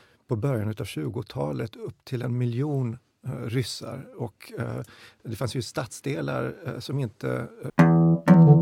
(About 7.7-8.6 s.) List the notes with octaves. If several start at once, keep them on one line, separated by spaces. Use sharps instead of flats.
E2
E2 F#3
E3
D3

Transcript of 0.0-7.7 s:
på början av 20-talet upp till en miljon ryssar. Och eh, det fanns ju stadsdelar eh, som inte,